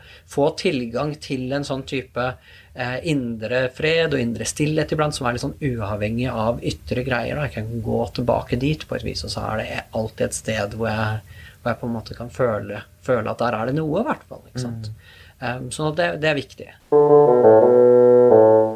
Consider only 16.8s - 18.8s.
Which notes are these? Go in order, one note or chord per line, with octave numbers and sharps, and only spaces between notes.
D3
D3
B2
A2
B2
A2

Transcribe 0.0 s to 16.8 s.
få tilgang til en sånn type eh, indre fred og indre stillhet iblant, som er litt sånn uavhengig av ytre greier. Da. Jeg kan gå tilbake dit på et vis, og så er det alltid et sted hvor jeg, hvor jeg på en måte kan føle, føle at der er det noe, i hvert fall. Ikke sant? Um, så det, det er viktig.